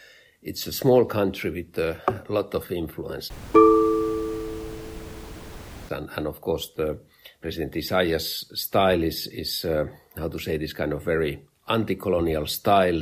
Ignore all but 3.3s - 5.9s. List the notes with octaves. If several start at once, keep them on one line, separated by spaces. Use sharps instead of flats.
E4 A4 D6